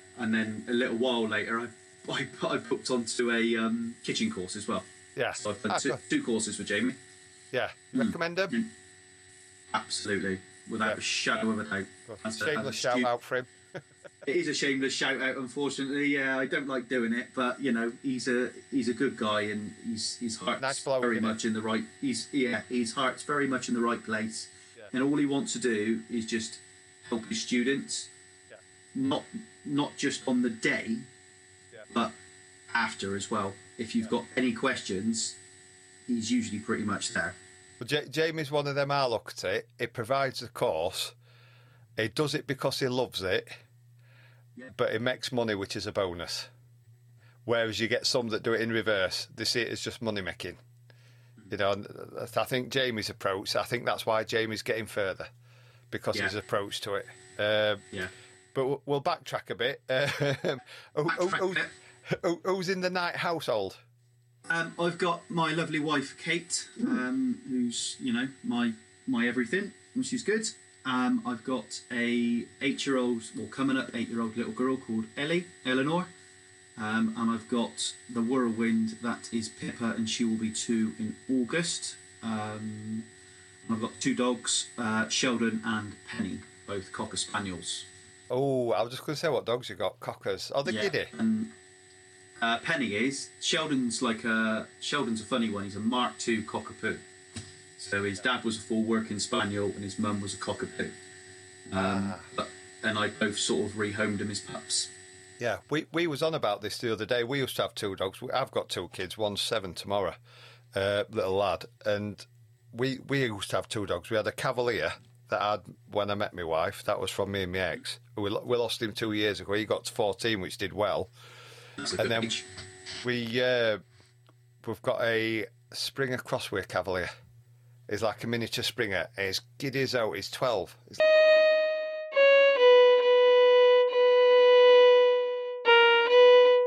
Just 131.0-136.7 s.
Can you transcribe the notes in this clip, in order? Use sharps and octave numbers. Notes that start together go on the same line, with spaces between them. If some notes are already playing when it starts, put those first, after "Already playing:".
Already playing: D#5
C#5
B4
B4
B4
A#4
B4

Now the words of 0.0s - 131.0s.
And then a little while later, I I, I booked onto a um, kitchen course as well. Yeah. So I've done Ah, two, two courses with Jamie. Yeah. Recommend them? Absolutely, without Yeah. a shadow of a doubt. That's a- Shameless a shout stu- out for him. It is a shameless shout out, unfortunately. Yeah, I don't like doing it, but you know, he's a he's a good guy, and he's his heart's Nice bloke, very much in the right. He's yeah, his heart's very much in the right place, Yeah. and all he wants to do is just help his students, Yeah. not not just on the day, Yeah. but after as well. If you've got any questions, he's usually pretty much there. But J- Jamie's one of them I look at it. He provides the course. He does it because he loves it, Yeah. but he makes money, which is a bonus. Whereas you get some that do it in reverse. They see it as just money making. You know, and I think Jamie's approach. I think that's why Jamie's getting further because Yeah. his approach to it. Um, Yeah. but we'll- we'll backtrack a bit. Um, who- who- Backtrack a who- who's in the Knight household? Um, I've got my lovely wife Kate, um, who's you know my my everything, and she's good. Um, I've got a eight-year-old, well, coming up eight-year-old little girl called Ellie, Eleanor, um, and I've got the whirlwind that is Pippa, and she will be two in August. Um, and I've got two dogs, uh, Sheldon and Penny, both cocker spaniels. Oh, I was just going to say what dogs you got. Cockers. Oh, the Yeah, giddy. And uh, Penny is Sheldon's like a Sheldon's a funny one. He's a Mark II cockapoo. So his dad was a full working spaniel and his mum was a cockapoo. Um, but, and I both sort of rehomed him as pups. Yeah, we, we was on about this the other day. We used to have two dogs. I've got two kids. One's seven tomorrow, uh, little lad, and we we used to have two dogs. We had a Cavalier that I had when I met my wife. That was from me and my ex. We, we lost him two years ago. He got to fourteen, which did well. And then- age. We uh, we've got a Springer Crossway Cavalier. He's like a miniature Springer. He's giddy as out. He's twelve. He's